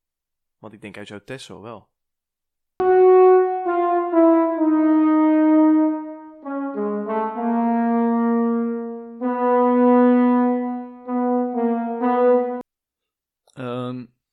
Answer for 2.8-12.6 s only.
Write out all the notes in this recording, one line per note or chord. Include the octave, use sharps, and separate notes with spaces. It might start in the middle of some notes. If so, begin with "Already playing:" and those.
Already playing: F#4
F4
E4
D#4
C#4
G#3
A3
A#3
B3
B3
A#3
B3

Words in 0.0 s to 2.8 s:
Want ik denk uit jouw test zo wel.